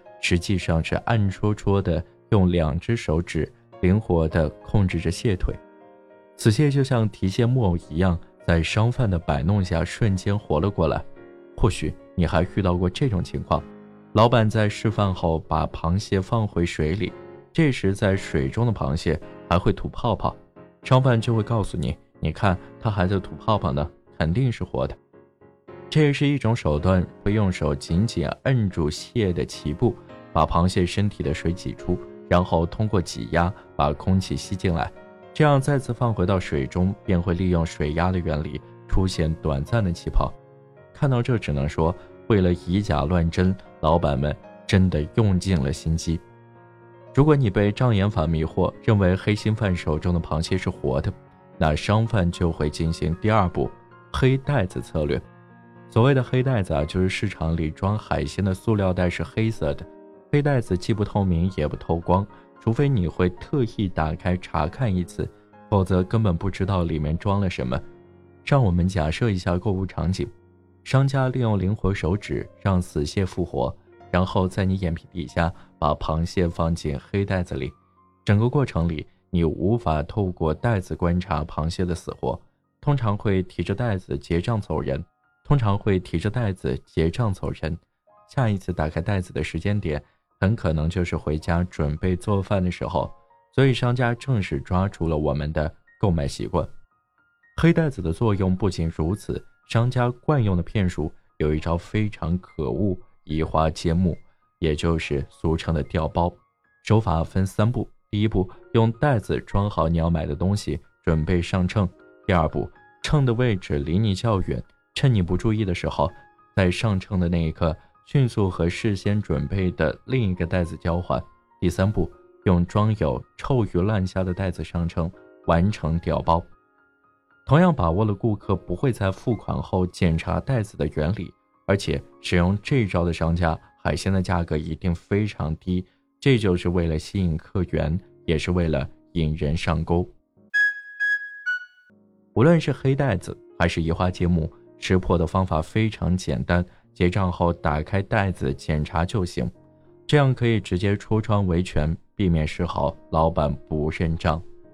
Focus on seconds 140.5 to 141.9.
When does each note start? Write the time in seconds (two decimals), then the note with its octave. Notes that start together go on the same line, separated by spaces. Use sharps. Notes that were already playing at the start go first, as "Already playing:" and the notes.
140.54 G#6
141.00 G#6
141.46 F#6